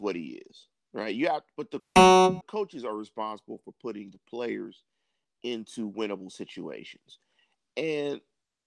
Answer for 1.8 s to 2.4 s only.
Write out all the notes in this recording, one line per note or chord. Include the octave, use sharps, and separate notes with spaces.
F#3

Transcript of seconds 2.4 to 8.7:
coaches are responsible for putting the players into winnable situations. And